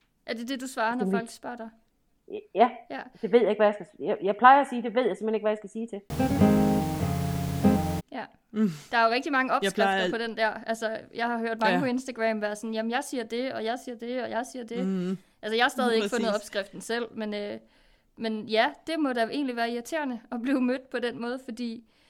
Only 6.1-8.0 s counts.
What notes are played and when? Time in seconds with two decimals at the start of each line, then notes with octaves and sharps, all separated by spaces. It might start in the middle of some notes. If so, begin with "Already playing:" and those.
Already playing: D#2 C#3
6.19 C4
6.30 C#4
6.36 F2 D#3 G#3 C4
6.99 F2 C#3
7.63 F2 D#3 G#3 C4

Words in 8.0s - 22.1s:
Ja. Mm. Der er jo rigtig mange opskrifter plejer... på den der. Altså, jeg har hørt mange ja. på Instagram være sådan, jamen jeg siger det, og jeg siger det, og jeg siger det. Mm. Altså, jeg har stadig ikke fundet opskriften selv, men, øh, men ja, det må da egentlig være irriterende at blive mødt på den måde, fordi